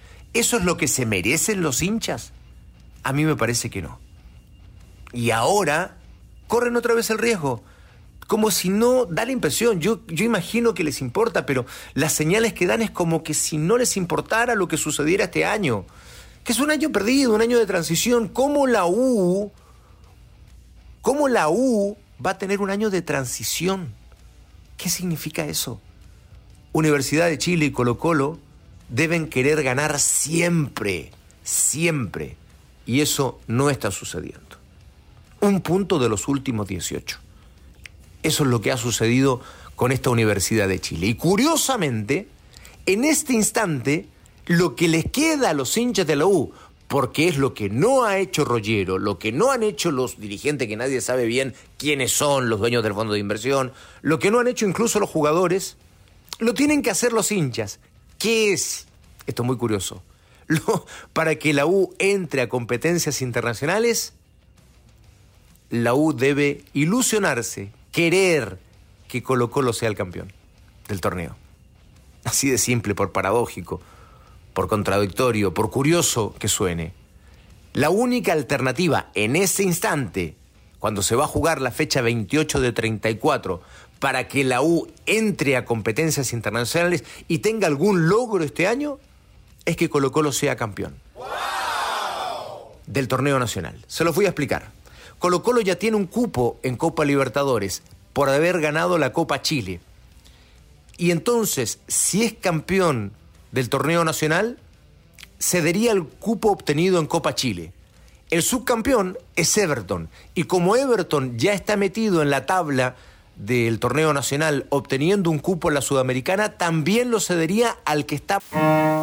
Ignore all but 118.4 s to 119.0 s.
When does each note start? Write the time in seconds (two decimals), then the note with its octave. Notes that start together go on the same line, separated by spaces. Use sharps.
118.53 D#3